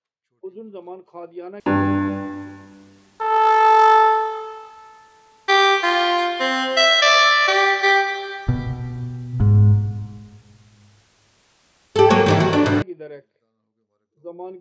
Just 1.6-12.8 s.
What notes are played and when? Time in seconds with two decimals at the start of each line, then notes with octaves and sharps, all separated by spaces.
1.66 G2
3.21 A4
5.49 G4
5.83 F4
6.40 C4
6.77 E5
7.02 D5
7.48 G4
7.82 G4
8.48 B2
9.40 G#2
11.96 G4 A4
12.10 F#3 A#3 C#5
12.26 D#3 E3 D#4
12.40 F#4
12.53 D4
12.66 B2